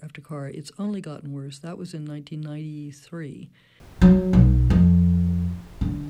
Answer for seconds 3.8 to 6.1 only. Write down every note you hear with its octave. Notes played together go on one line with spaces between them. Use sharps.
F#3
B1
F2
D3